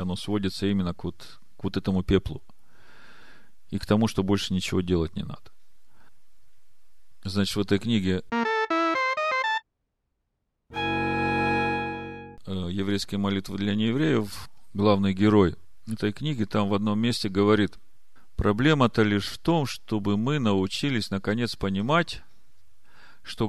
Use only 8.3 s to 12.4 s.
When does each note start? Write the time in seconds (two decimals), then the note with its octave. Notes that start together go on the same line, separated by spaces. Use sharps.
8.32 A#3
8.45 A4
8.70 E4
8.95 C5
9.17 D#5
9.31 C5
9.44 A5
10.73 F#1 E4 A#4 G#5